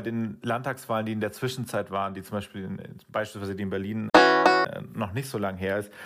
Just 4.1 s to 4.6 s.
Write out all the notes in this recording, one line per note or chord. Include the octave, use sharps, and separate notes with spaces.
E3 C#4 F#4
F#4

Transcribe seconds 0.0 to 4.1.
den Landtagswahlen, die in der Zwischenzeit waren, die zum Beispiel in, beispielsweise die in Berlin